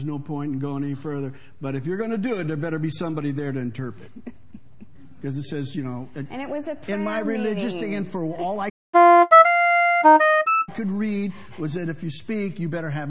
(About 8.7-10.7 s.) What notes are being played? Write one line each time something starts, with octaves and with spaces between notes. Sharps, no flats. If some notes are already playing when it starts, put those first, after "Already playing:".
F4
E5
F5
D#4
D#5
E6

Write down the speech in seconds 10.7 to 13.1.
could read was that if you speak, you better have